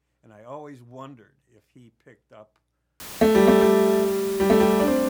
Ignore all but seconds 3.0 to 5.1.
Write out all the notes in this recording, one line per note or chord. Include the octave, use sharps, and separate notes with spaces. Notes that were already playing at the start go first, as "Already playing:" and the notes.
A3
G3
A3
G3
G3
A3
G3
D4
C4